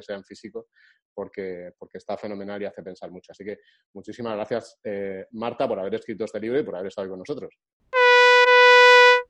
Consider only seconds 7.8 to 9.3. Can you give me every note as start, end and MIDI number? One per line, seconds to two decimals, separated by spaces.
7.95 8.45 71
8.47 9.18 71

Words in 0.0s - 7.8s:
sea en físico, porque, porque está fenomenal y hace pensar mucho. Así que muchísimas gracias, eh, Marta, por haber escrito este libro y por haber estado con nosotros.